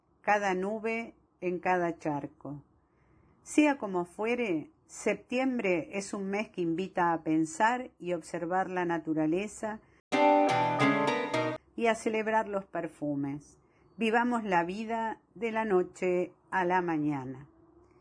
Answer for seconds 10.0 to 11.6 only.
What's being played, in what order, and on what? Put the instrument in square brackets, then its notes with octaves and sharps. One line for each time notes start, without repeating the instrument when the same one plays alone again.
[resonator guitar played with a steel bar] B3 C4 D4 G4
B2 E3 D4 B4 G5
D3 G#3 A3 C4 C#4
B3 A#4 B4
B2 D#4 A#4